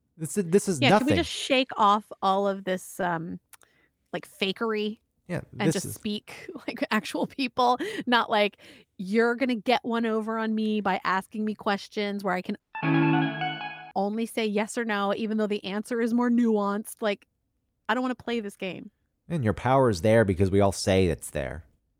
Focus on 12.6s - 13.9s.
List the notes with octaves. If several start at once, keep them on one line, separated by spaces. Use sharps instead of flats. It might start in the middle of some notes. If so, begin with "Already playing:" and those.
A5
D#3 A3 C#4 E4 G#5
G#5
A5
F#5
G#5
F#5
G#5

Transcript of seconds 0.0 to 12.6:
This is this is Yeah, nothing." can we just shake off all of this um like fakery yeah, and just is speak like actual people, not like you're going to get one over on me by asking me questions where I can